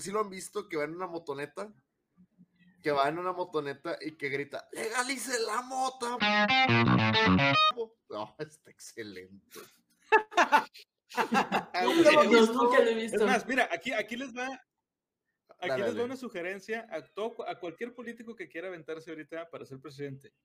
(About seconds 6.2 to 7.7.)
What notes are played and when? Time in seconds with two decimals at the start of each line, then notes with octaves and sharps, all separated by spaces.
6.22 G#3
6.50 C4
6.69 A#2
6.86 B1
6.99 A2
7.14 A3
7.26 F#2
7.39 C#3
7.55 D#5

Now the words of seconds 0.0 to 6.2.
¿Sí lo han visto? Que va en una motoneta. Que va en una motoneta y que grita: ¡Legalice la mota!